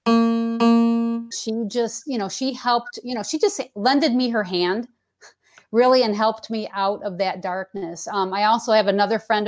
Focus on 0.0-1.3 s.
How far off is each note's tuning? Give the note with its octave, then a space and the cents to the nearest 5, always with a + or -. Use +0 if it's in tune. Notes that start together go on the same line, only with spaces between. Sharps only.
A#3 -25
A#3 -10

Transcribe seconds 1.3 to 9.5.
she just you know she helped you know she just lended me her hand really and helped me out of that darkness. Um, I also have another friend